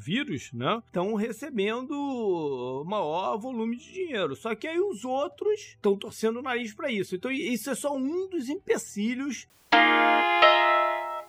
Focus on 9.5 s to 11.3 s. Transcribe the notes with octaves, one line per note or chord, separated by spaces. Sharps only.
A#3 D#4 F4 G#4
D#5 E5 A#5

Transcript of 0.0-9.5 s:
vírus, né, estão recebendo maior volume de dinheiro. Só que aí os outros estão torcendo o nariz para isso. Então isso é só um dos empecilhos